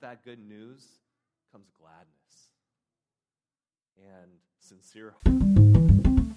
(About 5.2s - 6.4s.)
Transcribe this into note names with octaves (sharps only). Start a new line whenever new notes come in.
C4
G3
G#2
E3
G2
C4
A3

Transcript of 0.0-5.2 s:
that good news comes gladness and sincere